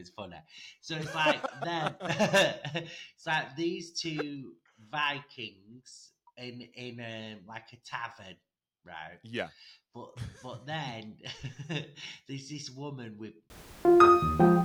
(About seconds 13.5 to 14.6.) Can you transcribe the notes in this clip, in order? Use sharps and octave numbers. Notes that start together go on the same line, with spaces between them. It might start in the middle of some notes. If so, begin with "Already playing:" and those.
F4
D#6
D#2
F3 G#3 G5